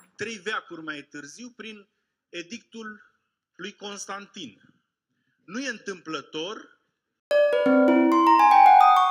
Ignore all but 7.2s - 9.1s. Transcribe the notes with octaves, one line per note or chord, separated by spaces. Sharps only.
D5
B4
C4
E4
C6
A#5
G#5
G5
F#5
D#6
C#6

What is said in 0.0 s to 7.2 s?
trei veacuri mai târziu prin edictul lui Constantin. Nu e întâmplător